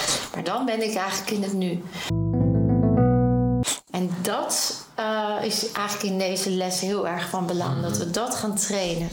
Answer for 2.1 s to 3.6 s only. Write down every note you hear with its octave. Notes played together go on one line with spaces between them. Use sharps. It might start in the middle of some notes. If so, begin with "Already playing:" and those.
Already playing: B1 A2 E3 E4
B3
B1 A2 E3 C4
A3
B3
A3
B1 B2 B3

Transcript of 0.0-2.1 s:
Maar dan ben ik eigenlijk in het nu.